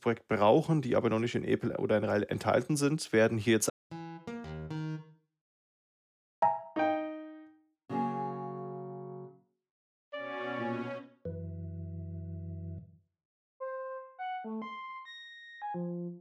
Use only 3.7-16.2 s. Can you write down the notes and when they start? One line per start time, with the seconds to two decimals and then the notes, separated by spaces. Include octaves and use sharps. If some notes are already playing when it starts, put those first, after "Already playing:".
3.91 E3
4.27 A#3
4.44 D#2
4.70 D#3
6.42 E5 G#5 A#5
6.76 D#4 G5
7.89 C#3 F#3 A#3 G#4
10.13 B2 C#4 D5
10.59 A#2
11.25 F#2 E3
13.60 C5
14.19 F#5
14.44 A3
14.62 C6
15.05 A#6
15.62 G#5
15.74 F3